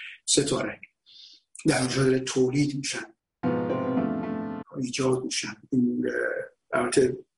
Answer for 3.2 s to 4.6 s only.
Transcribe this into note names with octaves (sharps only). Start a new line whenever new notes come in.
G#2 B2 F3 B3
C3 C4
B2 B3
E2 D3 F3 A3
A3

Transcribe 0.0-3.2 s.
ستاره. در اونجا تولید میشن